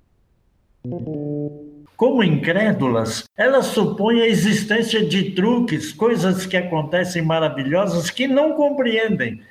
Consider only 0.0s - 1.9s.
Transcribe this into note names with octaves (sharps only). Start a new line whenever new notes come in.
B2
F3
A#2
D#3
D3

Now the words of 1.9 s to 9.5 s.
Como incrédulas, elas supõem a existência de truques, coisas que acontecem maravilhosas que não compreendem.